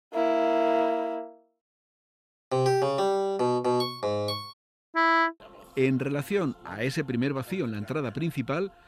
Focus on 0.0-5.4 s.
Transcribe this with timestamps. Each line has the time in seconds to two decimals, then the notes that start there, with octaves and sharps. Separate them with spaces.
0.13 A#3 E4
2.52 C3
2.66 G4
2.82 C#3
2.98 G3
3.40 B2
3.65 B2
3.80 C#6
4.03 G#2
4.28 C#6
4.96 E4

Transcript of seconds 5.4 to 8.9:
En relación a ese primer vacío en la entrada principal,